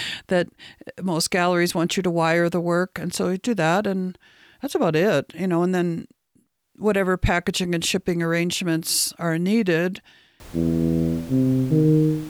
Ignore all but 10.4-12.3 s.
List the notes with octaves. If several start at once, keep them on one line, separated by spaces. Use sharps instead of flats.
E2
C3
D#3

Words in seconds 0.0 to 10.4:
that most galleries want you to wire the work, and so I do that, and that's about it, you know, and then whatever packaging and shipping arrangements are needed.